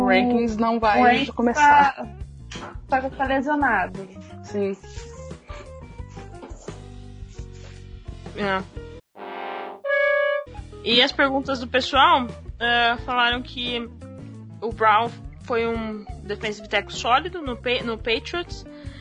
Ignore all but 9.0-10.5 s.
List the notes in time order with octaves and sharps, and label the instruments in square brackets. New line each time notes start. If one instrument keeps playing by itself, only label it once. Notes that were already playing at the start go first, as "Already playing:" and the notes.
[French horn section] F2 G#2 G3
[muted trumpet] C#5 [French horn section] D5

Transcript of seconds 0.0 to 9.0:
O Rankings não vai o Rankings começar. Tá, tá, tá lesionado. Sim. É.